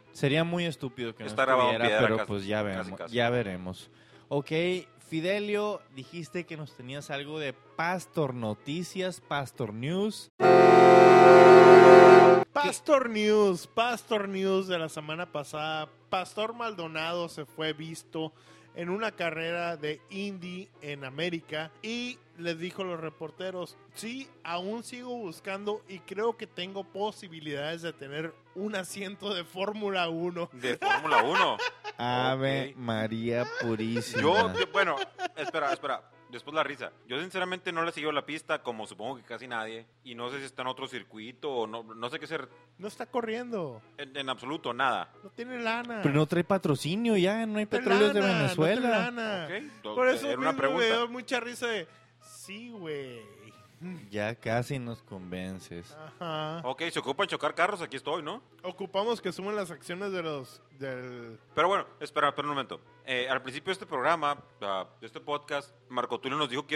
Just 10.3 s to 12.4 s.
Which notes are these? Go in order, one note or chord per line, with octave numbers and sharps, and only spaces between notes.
C3 F3 A3 F#4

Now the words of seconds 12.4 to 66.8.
¿Qué- Pastor News, Pastor News de la semana pasada. Pastor Maldonado se fue visto en una carrera de Indy en América y les dijo a los reporteros, sí, aún sigo buscando y creo que tengo posibilidades de tener un asiento de Fórmula 1. De Fórmula 1. Ave. María Purísima. Yo, yo- bueno, espera, espera. Después la risa. Yo sinceramente no le siguió la pista, como supongo que casi nadie. Y no sé si está en otro circuito o no, no sé qué ser. No está corriendo, En, en absoluto, nada. no tiene lana. Pero no trae patrocinio ya, no hay No petróleos de no Venezuela. tiene lana. Por eso era una mismo me pregunta. dio mucha risa de, sí, güey. Ya casi nos convences. Ajá. Ok, se ocupan chocar carros, aquí estoy, ¿no? Ocupamos que sumen las acciones de los del Pero bueno, espera, espera un momento. Eh, al principio de este programa, ah, de este podcast, Marco Tulio nos dijo que